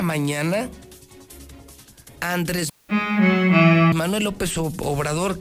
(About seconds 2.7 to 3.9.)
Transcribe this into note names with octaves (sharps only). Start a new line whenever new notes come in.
G#3
F#3
E3